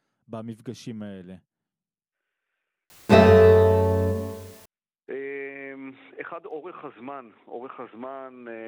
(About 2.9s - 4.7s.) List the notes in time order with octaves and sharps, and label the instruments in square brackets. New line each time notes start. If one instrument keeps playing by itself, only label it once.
[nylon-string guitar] F#2 A3 G4 D#5 E5